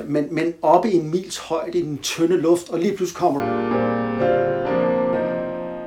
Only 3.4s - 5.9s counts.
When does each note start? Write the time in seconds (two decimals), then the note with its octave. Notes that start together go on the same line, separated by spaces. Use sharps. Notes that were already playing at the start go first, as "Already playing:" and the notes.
Already playing: A#2 G3 D4 F4 G#4
3.48 A#4
3.71 A#2 G3 C4 C5
4.18 D3 G3 C4 F4 C5
4.65 C3 F3 A#3 D4
5.13 F3 C4 D#4 D#5